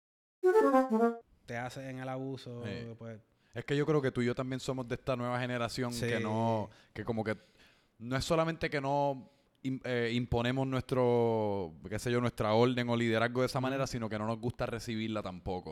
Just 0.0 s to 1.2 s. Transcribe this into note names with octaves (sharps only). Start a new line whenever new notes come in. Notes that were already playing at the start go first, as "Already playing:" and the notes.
F#4
A4
C#4
C4
A3
A#3